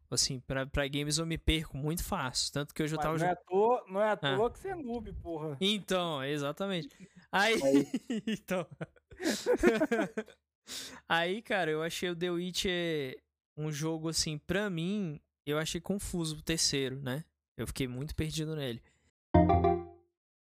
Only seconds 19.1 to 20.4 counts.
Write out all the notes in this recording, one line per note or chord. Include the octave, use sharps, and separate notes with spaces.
F2 D#4 F4
F2 F4 G4
F4 G4